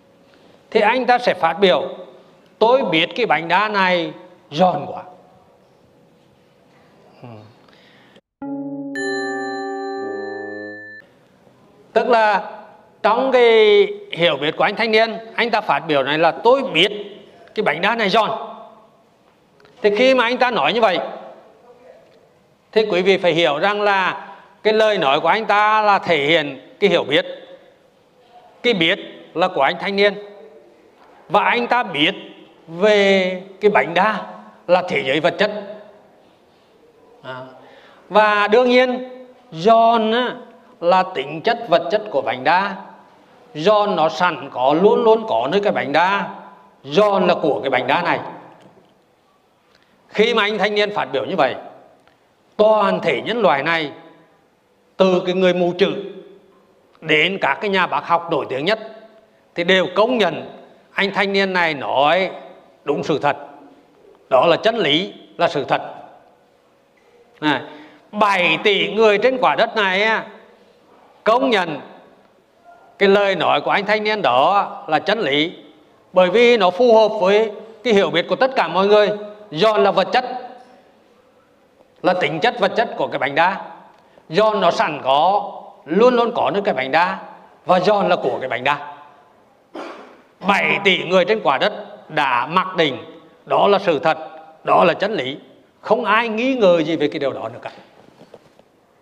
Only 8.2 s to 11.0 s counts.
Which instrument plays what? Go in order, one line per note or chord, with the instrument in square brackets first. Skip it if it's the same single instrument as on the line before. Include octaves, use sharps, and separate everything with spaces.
[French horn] D3 [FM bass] C#4
[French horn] C3 [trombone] G4 [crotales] A6
[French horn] G#2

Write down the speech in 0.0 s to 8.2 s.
thì anh ta sẽ phát biểu, tôi biết cái bánh đa này giòn quá. Ừ.